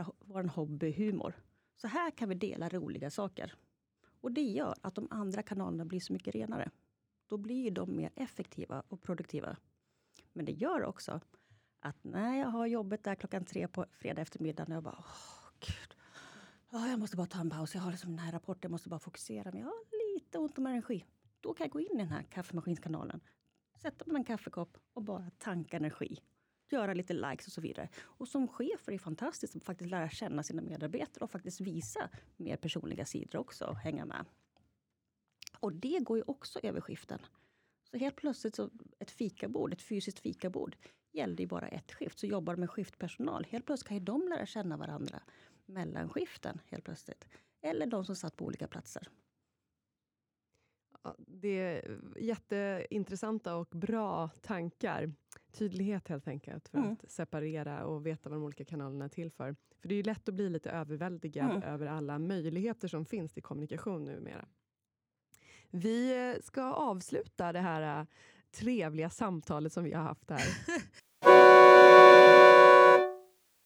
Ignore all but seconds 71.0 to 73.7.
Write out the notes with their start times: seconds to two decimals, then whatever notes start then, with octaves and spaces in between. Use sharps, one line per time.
71.25 F#4 B4 C#5 D5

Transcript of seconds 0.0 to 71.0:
vår, hobby, humor. Så här kan vi dela roliga saker. Och det gör att de andra kanalerna blir så mycket renare. Då blir de mer effektiva och produktiva. Men det gör också att när jag har jobbet där klockan tre på fredag eftermiddag, jag bara åh, gud, jag måste bara ta en paus. Jag har liksom den här rapporten, jag måste bara fokusera. Men jag har lite ont om energi. Då kan jag gå in i den här kaffemaskinskanalen, sätta på en kaffekopp och bara tanka energi. Göra lite likes och så vidare. Och som chef är det fantastiskt att faktiskt lära känna sina medarbetare och faktiskt visa mer personliga sidor också och hänga med. Och det går ju också över skiften. Så helt plötsligt så ett fikabord, ett fysiskt fikabord gällde ju bara ett skift. Så jobbar med skiftpersonal. Helt plötsligt kan ju de lära känna varandra mellan skiften helt plötsligt. Eller de som satt på olika platser. Det är jätteintressanta och bra tankar. Tydlighet helt enkelt, för mm. att separera och veta vad de olika kanalerna är till för. För det är lätt att bli lite överväldigad mm. över alla möjligheter som finns till kommunikation numera. Vi ska avsluta det här trevliga samtalet som vi har haft här.